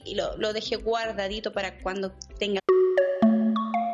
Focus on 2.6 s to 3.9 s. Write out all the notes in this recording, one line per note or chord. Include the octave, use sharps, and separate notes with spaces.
F#4
C#5
A3
C#6
F5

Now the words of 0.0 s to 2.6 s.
y lo, lo deje guardadito para cuando tenga